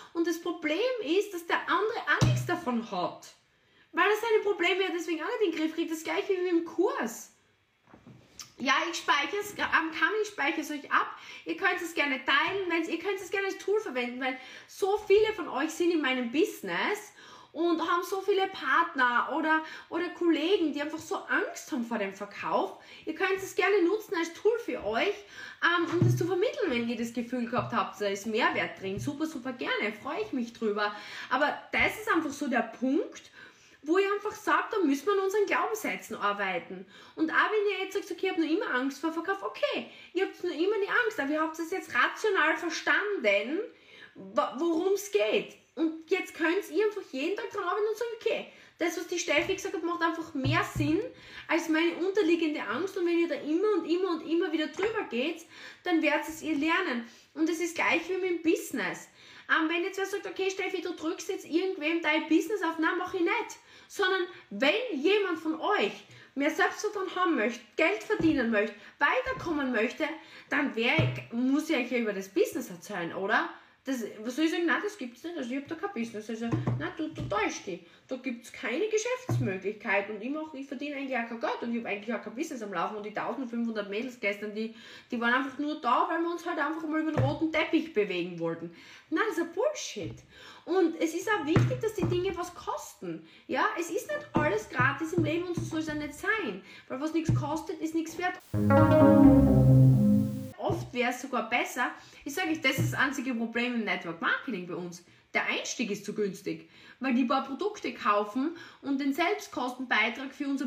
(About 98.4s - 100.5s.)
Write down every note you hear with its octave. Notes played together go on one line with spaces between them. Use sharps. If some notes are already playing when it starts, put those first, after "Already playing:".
G#2
C#4
A#1 D#4
D#4
G#2 C#4
C#2 C4
C3
A#1
G#2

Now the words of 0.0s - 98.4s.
Und das Problem ist, dass der andere auch nichts davon hat. Weil er seine Probleme ja deswegen auch nicht in den Griff kriegt. Das gleiche wie im Kurs. Ja, ich speichere es, am Kamm, ich speichere es euch ab. Ihr könnt es gerne teilen, wenn ihr könnt es gerne als Tool verwenden, weil so viele von euch sind in meinem Business und haben so viele Partner oder, oder Kollegen, die einfach so Angst haben vor dem Verkauf. Ihr könnt es gerne nutzen als Tool für euch, ähm, um das zu vermitteln, wenn ihr das Gefühl gehabt habt, da ist Mehrwert drin. Super, super gerne, freue ich mich drüber. Aber das ist einfach so der Punkt, wo ich einfach sage, da müssen wir an unseren Glaubenssätzen arbeiten. Und auch wenn ihr jetzt sagt, okay, ich habe nur immer Angst vor Verkauf, okay, ihr habt nur immer die Angst, aber ihr habt es jetzt rational verstanden, worum es geht. Und jetzt könnt ihr einfach jeden Tag dran arbeiten und sagen, okay, das, was die Steffi gesagt hat, macht einfach mehr Sinn als meine unterliegende Angst. Und wenn ihr da immer und immer und immer wieder drüber geht, dann werdet es ihr lernen. Und es ist gleich wie mit dem Business. Ähm, wenn jetzt wer sagt, okay, Steffi, du drückst jetzt irgendwem dein Business auf, nein, mach ich nicht sondern wenn jemand von euch mehr Selbstvertrauen haben möchte, Geld verdienen möchte, weiterkommen möchte, dann wär, muss ich euch ja über das Business erzählen, oder? Das, was soll ich sagen? Nein, das gibt's nicht. Also ich habe da kein Business. Also, nein, du, du täuschst dich. Da gibt's keine Geschäftsmöglichkeit. Und ich, mach, ich verdiene eigentlich auch kein Geld. Und ich habe eigentlich auch kein Business am Laufen. Und die 1500 Mädels gestern, die, die waren einfach nur da, weil wir uns halt einfach mal über den roten Teppich bewegen wollten. Nein, das ist ein Bullshit. Und es ist auch wichtig, dass die Dinge was kosten. Ja, es ist nicht alles gratis im Leben und so soll es ja nicht sein. Weil was nichts kostet, ist nichts wert.